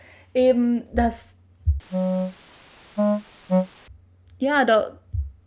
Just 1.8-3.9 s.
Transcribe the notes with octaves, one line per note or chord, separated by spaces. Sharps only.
F#3
G#3
F#3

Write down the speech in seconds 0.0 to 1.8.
eben dass